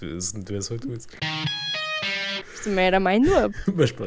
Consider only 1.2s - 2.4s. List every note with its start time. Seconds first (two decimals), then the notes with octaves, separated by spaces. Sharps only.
1.22 D#3
1.47 G#5
1.75 D#5
2.03 G3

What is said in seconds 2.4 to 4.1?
Isto também era mais novo. Mas pronto.